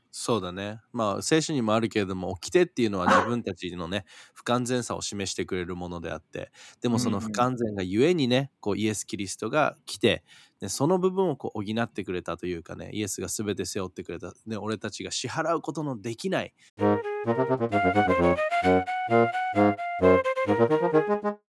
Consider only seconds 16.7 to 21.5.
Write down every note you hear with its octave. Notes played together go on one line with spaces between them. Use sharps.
G#2 A#4
G#4
A#2 A#4
C3
C3
A#2
G#2 F5
F#2
G#2 F#5
F#2
C5
F2
C#5
D#5
F5
F#2 F#5
F#5
A#2 F5
F#5
G#2 F5
F5
F#2 C5
C5
C5
G#2 A#4
A#2
D#3 A#4
F3
D#3 G#4
G#3
G#3